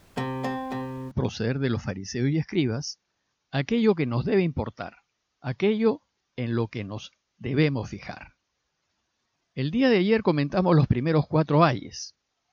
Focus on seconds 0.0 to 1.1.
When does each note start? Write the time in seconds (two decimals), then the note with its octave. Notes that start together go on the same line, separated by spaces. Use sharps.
0.18 C3
0.44 C4
0.72 C3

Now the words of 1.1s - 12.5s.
proceder de los fariseos y escribas, aquello que nos debe importar, aquello en lo que nos debemos fijar. El día de ayer comentamos los primeros cuatro ayes.